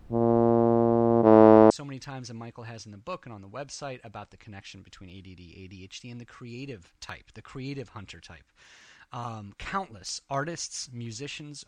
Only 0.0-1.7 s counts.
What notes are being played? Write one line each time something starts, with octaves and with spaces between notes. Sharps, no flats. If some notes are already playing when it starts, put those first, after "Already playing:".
A#2
A2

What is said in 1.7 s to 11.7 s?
so many times, and Michael has in the book and on the website about the connection between ADD, ADHD, and the creative type, the creative hunter type. Um, countless artists, musicians,